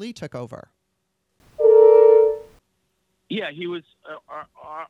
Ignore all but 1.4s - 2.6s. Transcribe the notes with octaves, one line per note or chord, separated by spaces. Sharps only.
A4 A#4 D5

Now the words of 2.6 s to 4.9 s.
Yeah, he was, uh, R.